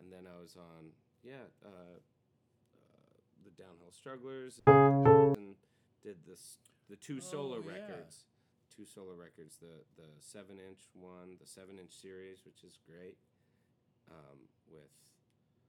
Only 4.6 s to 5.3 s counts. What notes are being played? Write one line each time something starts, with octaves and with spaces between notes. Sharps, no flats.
C#3 G#4
C#3 A4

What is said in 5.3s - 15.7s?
and did this the two solo Oh, yeah. records, two solo records. The the seven inch one, the seven inch series, which is great. Um, with,